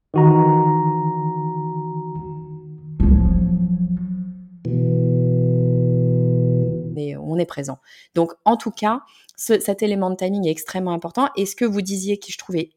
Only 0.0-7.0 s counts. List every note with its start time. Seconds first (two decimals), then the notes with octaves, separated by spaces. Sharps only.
0.14 D#3 E3 F#4 A#5
3.00 F3 F#3
4.65 B2 E3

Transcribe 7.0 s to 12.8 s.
est, on est présent. Donc, en tout cas, cet élément de timing est extrêmement important. Et ce que vous disiez qui je trouvais